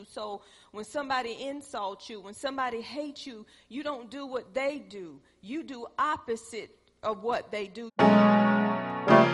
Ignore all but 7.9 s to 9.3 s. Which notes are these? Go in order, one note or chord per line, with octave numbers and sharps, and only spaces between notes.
B2 F#3 G#3 A3 C#4
C#3 F3 G3 A3 A#3